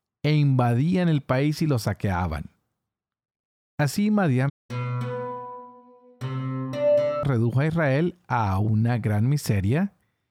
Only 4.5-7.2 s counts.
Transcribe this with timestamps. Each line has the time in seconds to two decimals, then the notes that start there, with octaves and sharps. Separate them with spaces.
4.70 B2
5.01 B3
6.21 C3
6.73 D4
6.97 D3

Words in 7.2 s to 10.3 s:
redujo a Israel a una gran miseria